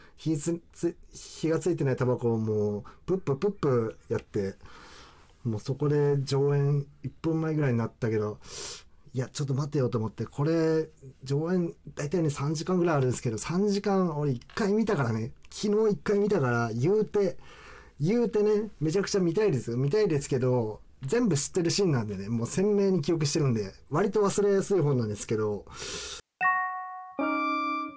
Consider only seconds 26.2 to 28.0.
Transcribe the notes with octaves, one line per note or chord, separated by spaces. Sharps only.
F#5 C#6 A#6 E7
C#4 D#4 D6 F6